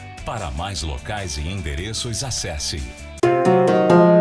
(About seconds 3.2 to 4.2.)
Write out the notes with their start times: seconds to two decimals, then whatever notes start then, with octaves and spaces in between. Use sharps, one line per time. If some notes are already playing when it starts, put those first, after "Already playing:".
3.23 C3 F4
3.45 C3 F#3
3.68 D#3 F#3
3.90 F3 G#3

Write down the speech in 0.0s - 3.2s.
Para mais locais e endereços, acesse